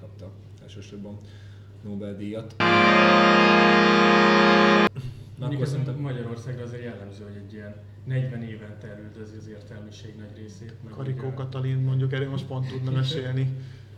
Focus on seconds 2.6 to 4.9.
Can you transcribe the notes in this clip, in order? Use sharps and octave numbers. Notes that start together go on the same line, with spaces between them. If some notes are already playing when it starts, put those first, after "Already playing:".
Already playing: G#2 F3 A#3 C5 D5
C#5 D#5